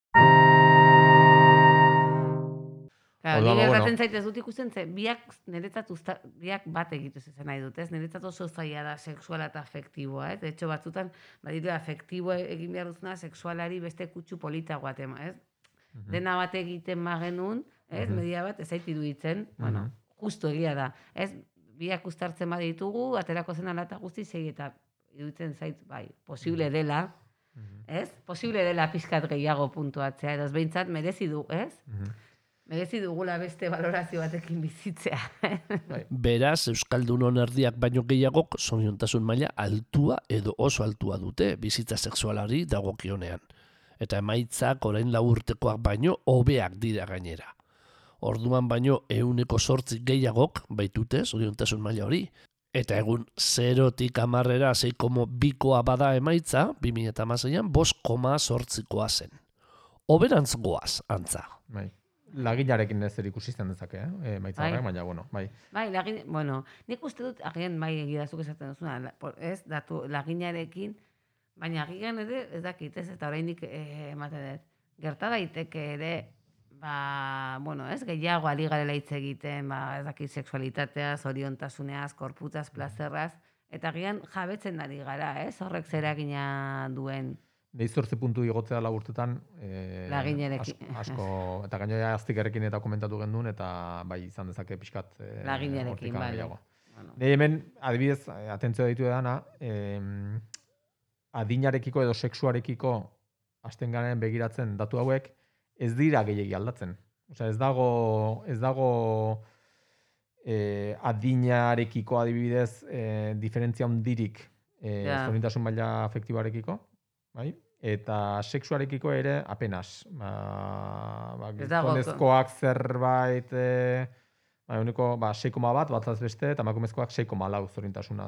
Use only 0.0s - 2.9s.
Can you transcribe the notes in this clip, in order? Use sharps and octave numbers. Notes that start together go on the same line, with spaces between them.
C3 D#3 A#5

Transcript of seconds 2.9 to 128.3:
Claro, ni ba, gertatzen bueno. zait ez dut ikusten ze biak niretzat usta, biak bat egitu zezen nahi dut, ez? Niretzat oso zaila da sexuala eta afektiboa, ez? De hecho, batzutan baditu afektibo egin behar duzuna sexualari beste kutsu politagoa tema, ez? Mhm. Dena bat egiten magenun, ez? Media bat ez zait iruditzen, bueno, Mhm. justu egia da, ez? Biak ustartzen baditugu, aterako zen alata guzti zei eta iruditzen zait, bai, posible dela, Mhm. ez? Posible dela pizkat gehiago puntuatzea, edo ez behintzat merezi du, ez? Merezi dugula beste valorazio batekin bizitzea. Bai. Beraz, Euskaldunon erdiak baino gehiagok zoriontasun maila altua edo oso altua dute bizitza sexualari dagokionean. Eta emaitzak orain lau urtekoak baino hobeak dira gainera. Orduan baino euneko sortzi gehiagok baitute zoriontasun maila hori. Eta egun zerotik amarrera 6,2koa bada emaitza, 2006an, bost koma sortzikoa zen. Oberantz goaz, antza. Bai. Laginarekin ez ikusi izan dezake, eh? E, maitza Bai. baina, bueno, bai. bai, lagin, bueno, nik uste dut, agian bai egidazuk esaten duzuna, ez, datu, laginarekin, baina agian ere, ez dakit, ez, eta oraindik eh, ematen dut. Gerta daiteke ere, ba, bueno, ez, gehiago ali garela hitz egiten, ba, ez dakit, sexualitateaz, oriontasuneaz, korputaz, plazerraz, eta agian jabetzen ari gara, ez, horrek zeragina duen. Nei zortzi puntu igotzea lau urtetan, e, Laginarekin. asko, asko, eta gainera aztikarekin eta komentatu gendun, eta bai izan dezake pixkat e, Laginarekin, hortik bai. Bueno, Nei hemen, adibidez, eh, atentzio ditu edana, em, adinarekiko edo sexuarekiko hasten garen begiratzen datu hauek, ez dira gehiegi aldatzen. Osea, ez dago, ez dago eh, adinarekiko adibidez eh, diferentzia hundirik eh, Ja. maila afektiboarekiko, bai? Eta sexuarekiko ere apenas. Ba, ba, gizonezkoak zerbait eh, Ba, uniko, ba, 6, bat, batzaz beste, eta emakumezkoak 6,4 zorintasuna.